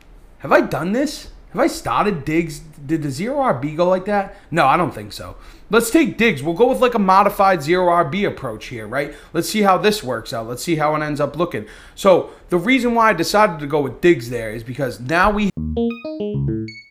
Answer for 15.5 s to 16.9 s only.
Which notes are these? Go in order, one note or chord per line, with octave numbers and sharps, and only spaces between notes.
D#2
A#3
D#6
D#4
G#3
C#2
A2
C#7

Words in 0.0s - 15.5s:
Have I done this? Have I started Diggs? Did the zero RB go like that? No, I don't think so. Let's take Diggs. We'll go with like a modified zero RB approach here, right? Let's see how this works out. Let's see how it ends up looking. So the reason why I decided to go with Diggs there is because now we